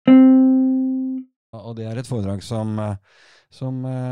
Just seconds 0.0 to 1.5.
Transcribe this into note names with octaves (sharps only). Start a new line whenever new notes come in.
C4